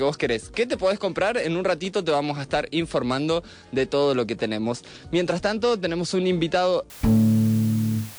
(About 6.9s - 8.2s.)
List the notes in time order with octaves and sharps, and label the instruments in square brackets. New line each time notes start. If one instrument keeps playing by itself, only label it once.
[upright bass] A2 D3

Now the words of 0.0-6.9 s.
que vos querés. ¿Qué te podés comprar? En un ratito te vamos a estar informando de todo lo que tenemos. Mientras tanto, tenemos un invitado